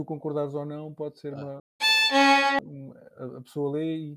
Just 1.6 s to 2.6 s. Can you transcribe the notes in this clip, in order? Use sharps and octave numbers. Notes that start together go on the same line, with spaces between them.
A5
C#4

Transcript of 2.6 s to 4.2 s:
uma, uma, a pessoa lê e